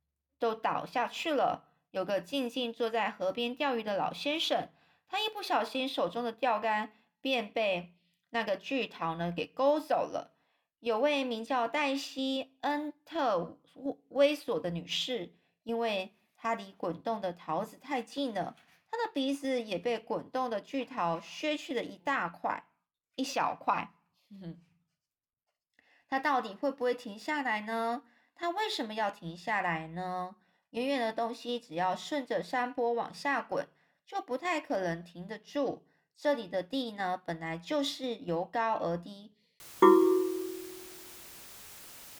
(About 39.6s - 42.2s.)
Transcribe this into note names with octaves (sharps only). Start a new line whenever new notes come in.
E4 F#4 G4 B4 D6